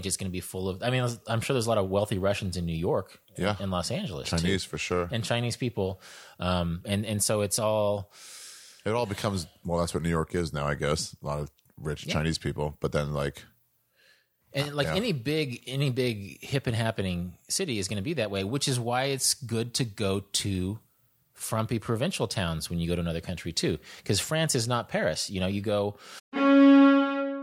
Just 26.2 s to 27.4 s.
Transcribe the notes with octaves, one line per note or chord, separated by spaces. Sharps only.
C#4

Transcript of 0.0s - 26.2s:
It's going to be full of. I mean, I'm sure there's a lot of wealthy Russians in New York, Yeah. and Los Angeles, too. Chinese for sure. and Chinese people, um, and and so it's all it all becomes well. That's what New York is now, I guess. A lot of rich Chinese people, but then like And like Yeah. any big any big hip and happening city is going to be that way, which is why it's good to go to frumpy provincial towns when you go to another country too. Because France is not Paris. You know, you go.